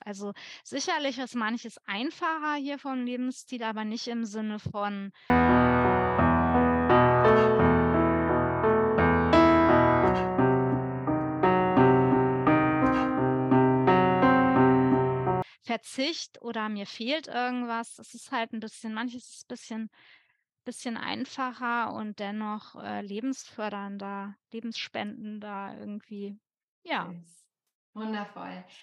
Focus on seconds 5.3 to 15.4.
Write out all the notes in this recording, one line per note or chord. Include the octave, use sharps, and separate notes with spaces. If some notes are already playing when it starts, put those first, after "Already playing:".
Already playing: E2 B3
B2
F#3
E2
B3
B2
A3
E2
E4
B2
A3
E2
E4
B2
F#3
C3
C3
D#3
F#3
C3
C3
D#3
C4
C3
C3
F#3
C4
C3
C3
F#3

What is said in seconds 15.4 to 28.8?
Verzicht oder mir fehlt irgendwas. Es ist halt ein bisschen, manches ist ein bisschen, bisschen einfacher und dennoch äh, lebensfördernder, lebensspendender irgendwie. Ja. Wundervoll.